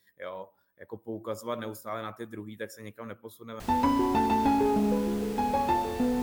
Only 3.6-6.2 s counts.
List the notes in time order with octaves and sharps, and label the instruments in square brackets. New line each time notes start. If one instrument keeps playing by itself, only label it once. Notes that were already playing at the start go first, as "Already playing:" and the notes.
[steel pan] B3 [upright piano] A5
[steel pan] C#4 [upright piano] B5
[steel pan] F#4
[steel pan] A3 [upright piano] A5
[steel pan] A3 [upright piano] A5
[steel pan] C#4 [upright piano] G#5
[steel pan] G#4
G#3
B4
F4
A4
[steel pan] B3 [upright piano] G#5
[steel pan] C#5 [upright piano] G#5
[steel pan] F4 [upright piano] A5
[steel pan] A4
B3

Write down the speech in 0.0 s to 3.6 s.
jo, jako poukazovat neustále na ty druhý, tak se někam neposuneme.